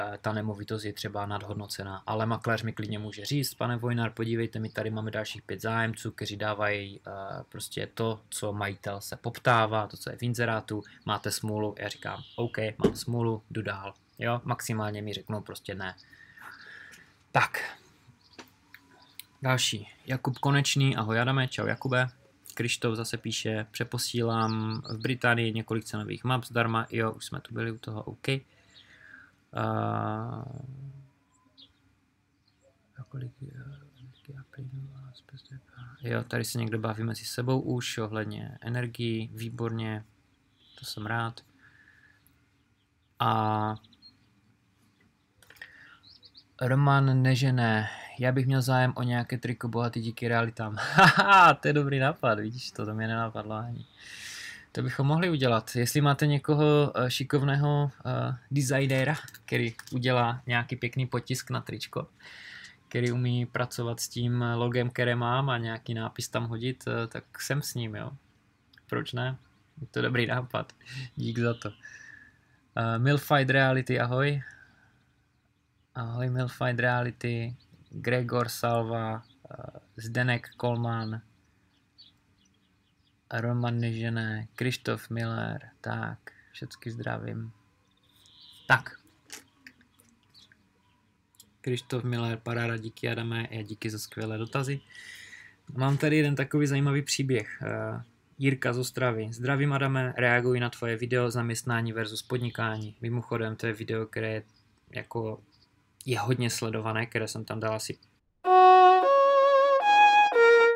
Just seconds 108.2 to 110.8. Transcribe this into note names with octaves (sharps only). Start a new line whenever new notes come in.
F#4
C#5
G#5
A#4